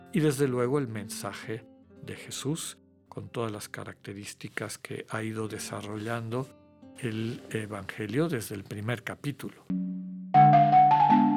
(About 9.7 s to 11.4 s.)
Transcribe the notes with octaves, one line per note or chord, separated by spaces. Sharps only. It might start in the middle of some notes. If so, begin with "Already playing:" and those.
Already playing: F#3 C#4
D3 G#3 D4 F#5
F5
F#5
A5
G#5
G#3 B3 D4 A5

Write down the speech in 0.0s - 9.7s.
y desde luego el mensaje de Jesús con todas las características que ha ido desarrollando el Evangelio desde el primer capítulo.